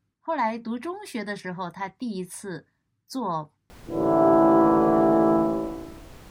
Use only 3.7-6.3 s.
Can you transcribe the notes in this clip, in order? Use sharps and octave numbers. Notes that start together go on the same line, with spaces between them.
A1 D#2 A2 D3 E3 E4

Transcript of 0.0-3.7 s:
后来读中学的时候，他第一次坐